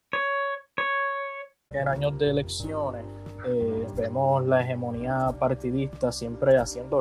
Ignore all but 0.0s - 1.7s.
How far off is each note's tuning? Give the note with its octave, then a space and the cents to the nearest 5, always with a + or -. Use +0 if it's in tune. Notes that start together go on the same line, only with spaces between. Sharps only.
C#5 +10
C#5 +0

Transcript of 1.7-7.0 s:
que en años de elecciones eh, vemos la hegemonía partidista siempre haciendo